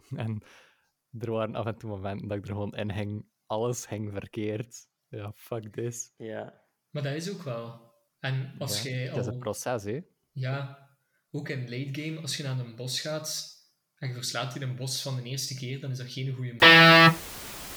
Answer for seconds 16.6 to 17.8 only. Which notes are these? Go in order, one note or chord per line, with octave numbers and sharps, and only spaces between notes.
E3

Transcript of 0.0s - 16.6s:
En er waren af en toe momenten dat ik er gewoon in ging. Alles ging verkeerd. Ja, fuck this. Ja. Maar dat is ook wel. En als Ja, jij Het is al... een proces, hè. Ja, ook in late game, als je naar een bos gaat en je verslaat die een bos van de eerste keer, dan is dat geen goede